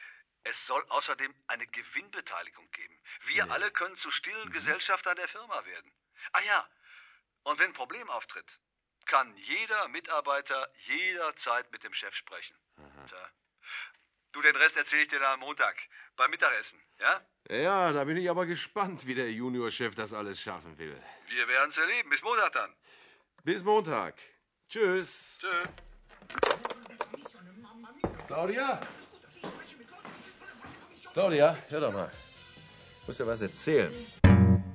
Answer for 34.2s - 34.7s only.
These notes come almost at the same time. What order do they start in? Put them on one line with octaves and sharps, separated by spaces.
F#2 G3 A#2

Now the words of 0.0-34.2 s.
Es soll außerdem eine Gewinnbeteiligung geben. Wir nee. alle können zu stillen mhm. Gesellschaftern der Firma werden. Ah ja, und wenn ein Problem auftritt, kann jeder Mitarbeiter jederzeit mit dem Chef sprechen. Du, den Rest erzähle ich dir dann am Montag beim Mittagessen, ja? Ja, da bin ich aber gespannt, wie der Juniorchef das alles schaffen will. Wir werden es erleben. Bis Montag dann. Bis Montag. Tschüss. Tschüss. Claudia? Claudia, hör doch mal. Ich muss dir was erzählen.